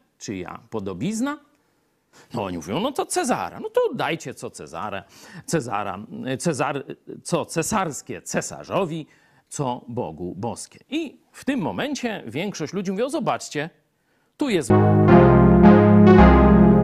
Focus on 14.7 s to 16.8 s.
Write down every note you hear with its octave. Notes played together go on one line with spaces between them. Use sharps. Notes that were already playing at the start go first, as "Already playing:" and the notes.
Already playing: G#2 D#3 G#3 F#4
C2 C3 F3 G#3 F4
G#2 F3 G#3
F#4
C2 C3 F3 G#3 G#4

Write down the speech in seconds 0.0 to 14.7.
czyja podobizna. No oni mówią, no to Cezara. No to dajcie co Cezara, Cezara Cezar, co cesarskie cesarzowi, co Bogu boskie. I w tym momencie większość ludzi mówią, zobaczcie, tu jest